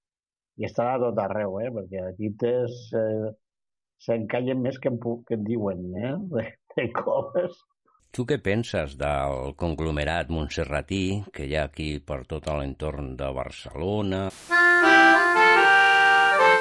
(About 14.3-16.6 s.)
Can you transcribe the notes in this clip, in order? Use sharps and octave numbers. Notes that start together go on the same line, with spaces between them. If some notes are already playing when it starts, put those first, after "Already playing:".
F4
E4 G4
F4
F4 A4
G4 A#4
D5
A4 C5